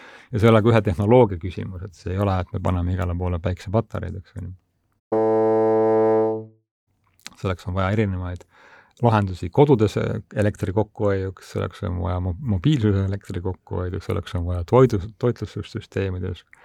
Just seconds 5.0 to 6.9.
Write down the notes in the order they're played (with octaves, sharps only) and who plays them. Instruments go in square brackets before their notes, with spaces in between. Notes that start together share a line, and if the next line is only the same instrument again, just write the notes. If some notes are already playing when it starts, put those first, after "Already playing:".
[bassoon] A2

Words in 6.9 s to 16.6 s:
selleks on vaja erinevaid lahendusi kodudes elektri kokkuhoiuks, selleks on vaja mo-, mobiilsuse elektri kokkuhoiduks, selleks on vaja toidu, toitlustussüsteemides,